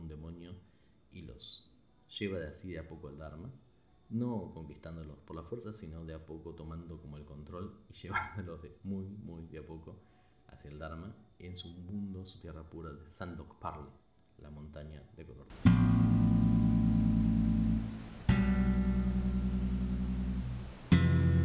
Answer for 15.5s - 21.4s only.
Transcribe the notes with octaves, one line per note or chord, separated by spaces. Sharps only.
A1 A2 F3 B3
B1 B2 G3
F2 C3 E3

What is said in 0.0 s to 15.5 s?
de un demonio y los lleva de así de a poco al Dharma, no conquistándolos por la fuerza, sino de a poco tomando como el control y llevándolos de muy, muy de a poco hacia el Dharma en su mundo, su tierra pura de Sandok Parle, la montaña de color